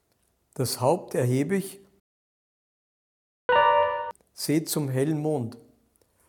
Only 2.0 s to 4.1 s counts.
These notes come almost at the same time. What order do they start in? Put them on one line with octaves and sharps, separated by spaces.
B4 A#5 D5